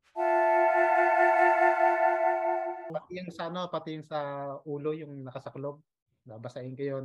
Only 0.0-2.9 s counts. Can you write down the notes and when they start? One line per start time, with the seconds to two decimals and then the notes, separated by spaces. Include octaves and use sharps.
0.16 F4 E5 F#5 A5